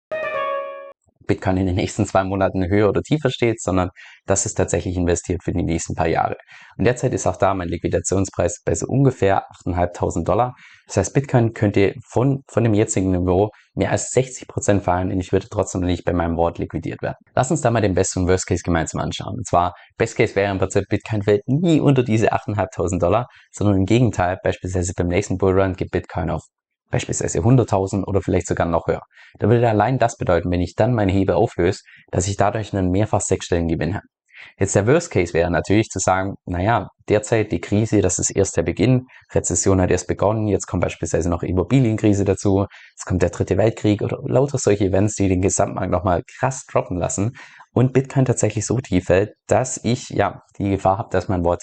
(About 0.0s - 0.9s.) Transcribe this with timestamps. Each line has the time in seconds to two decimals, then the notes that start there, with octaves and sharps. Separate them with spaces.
0.12 D#5
0.23 D5
0.34 C#5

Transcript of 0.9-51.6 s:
Bitcoin in den nächsten zwei Monaten höher oder tiefer steht, sondern das ist tatsächlich investiert für die nächsten paar Jahre. Und derzeit ist auch da mein Liquidationspreis bei so ungefähr 8.500 Dollar. Das heißt, Bitcoin könnte von, von dem jetzigen Niveau mehr als 60 Prozent fallen und ich würde trotzdem nicht bei meinem Wort liquidiert werden. Lass uns da mal den Best und Worst Case gemeinsam anschauen. Und zwar, Best Case wäre im Prinzip, Bitcoin fällt nie unter diese 8.500 Dollar, sondern im Gegenteil, beispielsweise beim nächsten Bullrun geht Bitcoin auf beispielsweise 100.000 oder vielleicht sogar noch höher. Da würde allein das bedeuten, wenn ich dann meine Hebel auflöse, dass ich dadurch einen mehrfach sechsstelligen Gewinn habe. Jetzt der Worst Case wäre natürlich zu sagen, naja, derzeit die Krise, das ist erst der Beginn, Rezession hat erst begonnen, jetzt kommt beispielsweise noch Immobilienkrise dazu, es kommt der dritte Weltkrieg oder lauter solche Events, die den Gesamtmarkt nochmal krass droppen lassen und Bitcoin tatsächlich so tief fällt, dass ich ja die Gefahr habe, dass mein Wort